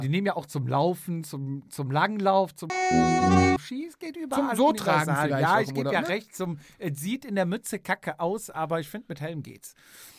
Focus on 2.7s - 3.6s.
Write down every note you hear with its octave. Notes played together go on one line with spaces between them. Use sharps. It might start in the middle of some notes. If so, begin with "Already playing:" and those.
Already playing: F#4
E2
F#2 F#4
G4
F#4